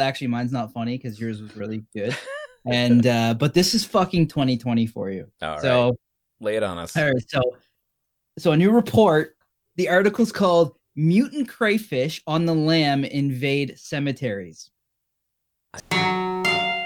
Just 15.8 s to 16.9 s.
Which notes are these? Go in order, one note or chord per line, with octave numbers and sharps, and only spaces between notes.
F#3
F5